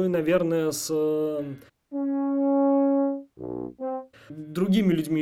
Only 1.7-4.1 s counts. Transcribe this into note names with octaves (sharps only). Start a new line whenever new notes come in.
C#4
B1
C4